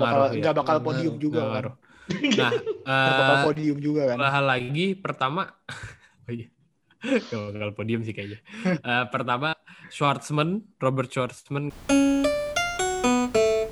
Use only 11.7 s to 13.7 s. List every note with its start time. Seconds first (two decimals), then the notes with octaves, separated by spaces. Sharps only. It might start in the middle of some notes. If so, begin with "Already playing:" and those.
11.89 C#4
12.24 D5
12.56 F5
12.79 F#4
13.04 B3
13.35 A3